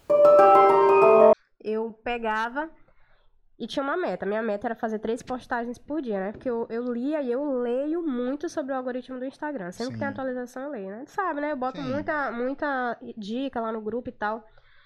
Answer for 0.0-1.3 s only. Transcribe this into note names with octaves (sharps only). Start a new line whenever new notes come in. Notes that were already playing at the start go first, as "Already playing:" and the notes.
D5
E6
G4
C6
A#5
D#6
A3
D#5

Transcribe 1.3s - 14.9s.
Eu pegava e tinha uma meta. Minha meta era fazer três postagens por dia, né? Porque eu, eu lia e eu leio muito sobre o algoritmo do Instagram. Sempre que tem Sim. atualização, eu leio, né? Sabe, né? Eu boto Sim. muita, muita dica lá no grupo e tal.